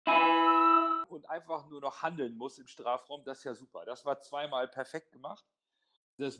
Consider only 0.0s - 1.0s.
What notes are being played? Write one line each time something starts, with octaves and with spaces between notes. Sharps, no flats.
E4 G#5 E6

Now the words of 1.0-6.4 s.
und einfach nur noch handeln muss im Strafraum, das ist ja super. Das war zweimal perfekt gemacht. Das